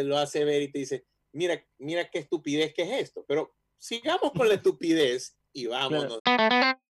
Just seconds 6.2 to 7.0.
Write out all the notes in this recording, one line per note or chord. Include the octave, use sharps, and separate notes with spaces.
B3
A3
B3
C4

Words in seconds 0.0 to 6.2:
lo hace ver y te dice, mira, mira qué estupidez que es esto, pero sigamos con la estupidez y vámonos